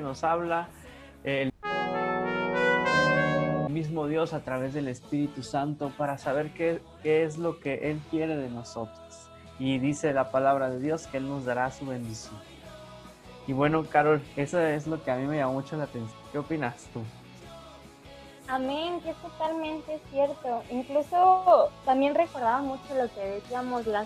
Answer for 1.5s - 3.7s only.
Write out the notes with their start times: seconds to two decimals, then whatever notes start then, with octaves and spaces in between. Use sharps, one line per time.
1.63 E2 B2 F#3 G#4
1.94 A4
2.24 A#4
2.54 B4
2.85 D#2 D3 F#3 C5
3.16 C#5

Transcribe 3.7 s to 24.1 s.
mismo Dios a través del Espíritu Santo para saber qué, es lo que Él quiere de nosotros. Y dice la palabra de Dios que Él nos dará su bendición. Y bueno, Carol, eso es lo que a mí me llamó mucho la atención. ¿Qué opinas tú? Amén, que es totalmente cierto. Incluso también recordaba mucho lo que decíamos la